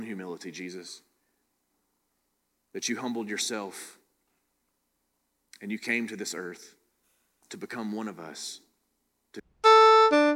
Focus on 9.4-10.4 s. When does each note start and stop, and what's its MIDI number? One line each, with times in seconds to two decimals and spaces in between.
9.65 10.06 69
10.12 10.32 62